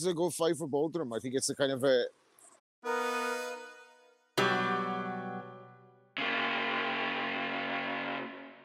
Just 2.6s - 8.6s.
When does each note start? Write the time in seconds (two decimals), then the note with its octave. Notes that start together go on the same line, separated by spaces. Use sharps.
2.85 B3 D#4 A#4 B4 F5
4.37 B2 F#3 G3 G4
6.18 C#3 A#3